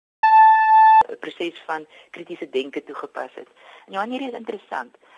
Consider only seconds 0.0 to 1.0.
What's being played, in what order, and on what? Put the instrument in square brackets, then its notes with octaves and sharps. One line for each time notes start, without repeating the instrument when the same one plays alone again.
[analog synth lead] A5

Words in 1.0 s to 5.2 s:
proses van kritiese denke toegepas het. En ja, hierdie is interessant,